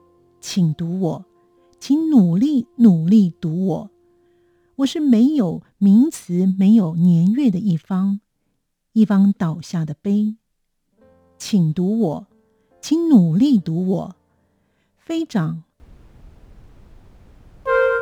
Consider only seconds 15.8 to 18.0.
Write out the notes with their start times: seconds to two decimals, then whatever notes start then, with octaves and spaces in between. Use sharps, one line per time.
17.67 A#4 C5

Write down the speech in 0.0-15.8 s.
请读我，请努力努力读我。我是没有名词、没有年月的一方，一方倒下的碑。请读我，请努力读我。非掌、